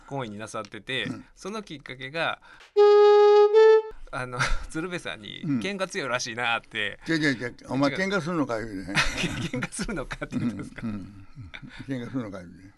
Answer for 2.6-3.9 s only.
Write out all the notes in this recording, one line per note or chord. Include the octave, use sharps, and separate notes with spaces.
G#4
A4